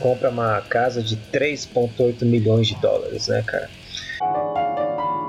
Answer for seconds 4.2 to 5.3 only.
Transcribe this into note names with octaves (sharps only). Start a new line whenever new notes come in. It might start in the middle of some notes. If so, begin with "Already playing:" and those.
Already playing: C#4 G#4 B4 F#5 C#6
D5
F5
D5
B5